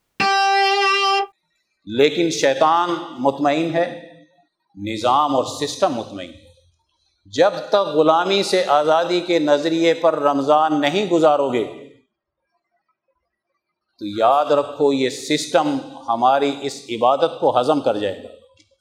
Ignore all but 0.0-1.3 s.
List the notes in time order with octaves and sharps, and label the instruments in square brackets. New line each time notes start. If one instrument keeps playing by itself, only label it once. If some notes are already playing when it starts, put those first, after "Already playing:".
[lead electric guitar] G4